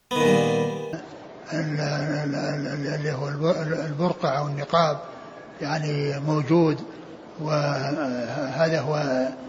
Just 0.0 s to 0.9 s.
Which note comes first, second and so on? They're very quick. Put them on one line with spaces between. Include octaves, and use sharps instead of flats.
B3 D#3 A#2 G3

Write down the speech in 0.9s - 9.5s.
اللي هو البرقع أو النقاب يعني موجود وهذا هو